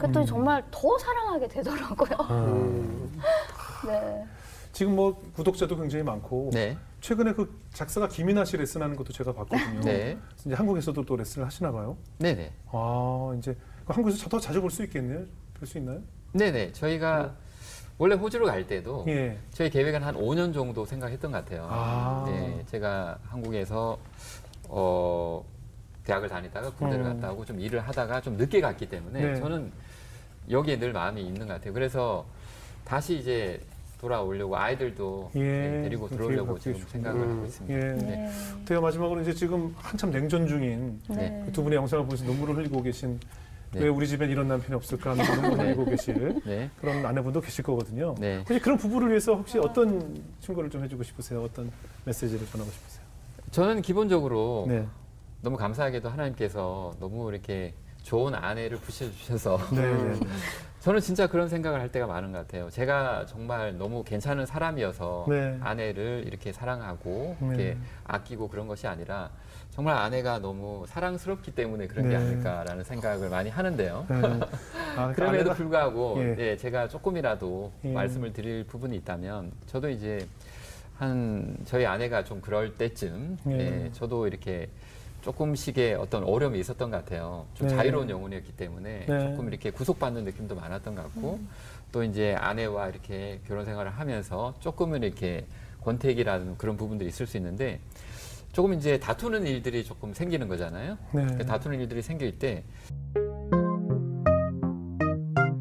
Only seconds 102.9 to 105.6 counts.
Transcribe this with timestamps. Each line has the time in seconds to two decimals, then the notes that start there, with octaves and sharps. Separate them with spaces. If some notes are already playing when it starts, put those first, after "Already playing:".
Already playing: C#2
103.16 G#3
103.52 F3 C5
103.90 C3
104.26 F2 D#5
104.63 F2
105.00 D#3 D#5
105.37 C3 F5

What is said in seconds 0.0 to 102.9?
그랬더니 정말 더 사랑하게 되더라고요. 아, 네. 지금 뭐 구독자도 굉장히 많고. 네. 최근에 그 작사가 김이나 씨 레슨하는 것도 제가 봤거든요. 네. 이제 한국에서도 또 레슨을 하시나 봐요. 네네. 아, 이제 그 한국에서 더 자주 볼 수 있겠네요. 볼 수 있나요? 네네. 저희가 원래 호주로 갈 때도 예. 저희 계획은 한 5년 정도 생각했던 것 같아요. 아. 네, 제가 한국에서 어, 대학을 다니다가 군대를 어. 갔다 오고 좀 일을 하다가 좀 늦게 갔기 때문에 네. 저는 여기에 늘 마음이 있는 것 같아요. 그래서 다시 이제 돌아오려고 아이들도 예. 네, 데리고 그 들어오려고 지금 생각을 음. 하고 있습니다. 예. 네. 대화 마지막으로 이제 지금 한참 냉전 중인 네. 그 두 분의 영상을 보면서 눈물을 흘리고 계신 네. 왜 우리 집엔 이런 남편이 없을까 하면서 눈물을 흘리고 계실 네. 그런 아내분도 계실 거거든요. 네. 혹시 그런 부부를 위해서 혹시 어떤 충고를 좀 해주고 싶으세요? 어떤 메시지를 전하고 싶으세요? 저는 기본적으로 네. 너무 감사하게도 하나님께서 너무 이렇게 좋은 아내를 부셔주셔서 네. 네. 저는 진짜 그런 생각을 할 때가 많은 것 같아요. 제가 정말 너무 괜찮은 사람이어서 네. 아내를 이렇게 사랑하고 네. 이렇게 아끼고 그런 것이 아니라 정말 아내가 너무 사랑스럽기 때문에 그런 게 네. 아닐까라는 생각을 많이 하는데요. 네. 아, 그럼에도 아내가- 불구하고 예. 예, 제가 조금이라도 예. 말씀을 드릴 부분이 있다면 저도 이제 한 저희 아내가 좀 그럴 때쯤 예. 예, 저도 이렇게 조금씩의 어떤 어려움이 있었던 것 같아요. 좀 네. 자유로운 영혼이었기 때문에 네. 조금 이렇게 구속받는 느낌도 많았던 것 같고 또 이제 아내와 이렇게 결혼 생활을 하면서 조금은 이렇게 권태기라는 그런 부분들이 있을 수 있는데 조금 이제 다투는 일들이 조금 생기는 거잖아요. 네. 그 다투는 일들이 생길 때